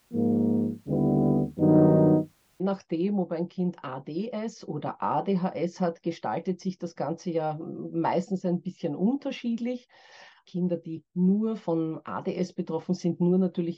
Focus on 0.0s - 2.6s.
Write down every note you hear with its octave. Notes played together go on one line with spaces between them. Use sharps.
G#2 F3 A#3
D#2 D3 G3 B3 E4
G2 D#3 F#3 B3 D#4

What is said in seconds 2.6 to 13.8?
nachdem, ob ein Kind ADS oder ADHS hat, gestaltet sich das Ganze ja meistens ein bisschen unterschiedlich. Kinder, die nur von ADS betroffen sind, nur natürlich